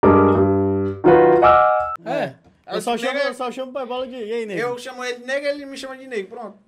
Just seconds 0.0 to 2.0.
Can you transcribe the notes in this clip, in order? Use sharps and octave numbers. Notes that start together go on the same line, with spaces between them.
G2 G#3 A#4 D6
G2
D#3 F#3 F4 F#4 B4
D#5 F#5 G#5 D6 E6 F6